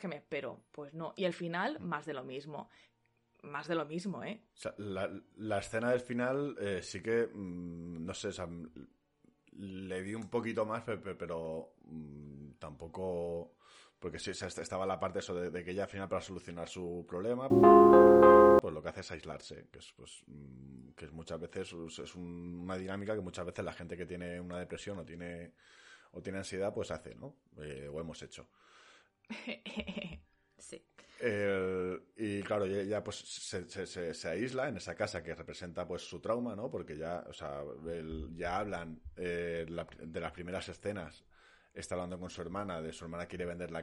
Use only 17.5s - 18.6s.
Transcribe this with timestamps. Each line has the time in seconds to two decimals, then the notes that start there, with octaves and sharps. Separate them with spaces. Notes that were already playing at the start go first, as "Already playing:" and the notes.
Already playing: A#2 G#3 C#4 F4 F#4
17.63 F4 G#4
17.93 G#4 C5
18.22 G#4 C5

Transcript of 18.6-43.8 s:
pues lo que hace es aislarse, que es, pues, que es muchas veces es es un- una dinámica que muchas veces la gente que tiene una depresión o tiene o tiene ansiedad, pues hace, ¿no? Eh, o hemos hecho. sí. El- y claro, ya, pues se, se- se- se aísla en esa casa que representa pues su trauma, ¿no? Porque ya, o sea, el- ya hablan eh, la- de las primeras escenas. Está hablando con su hermana, de su hermana quiere vender la